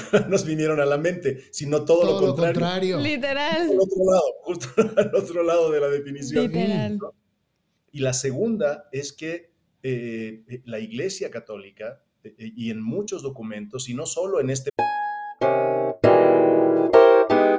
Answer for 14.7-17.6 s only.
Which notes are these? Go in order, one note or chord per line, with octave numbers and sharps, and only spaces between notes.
G#5
C3 D#3 C#4
B2 D#3 E3 G3 G#3
E4 G4 A#4 C5 C#5
G#3 B3 D#4 E4 G4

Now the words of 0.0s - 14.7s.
nos vinieron a la mente, sino todo, lo, contrario. Literal. Al otro lado, justo al otro lado de la definición. Literal. Y la segunda es que eh, la Iglesia Católica eh, eh, y en muchos documentos, y no solo en este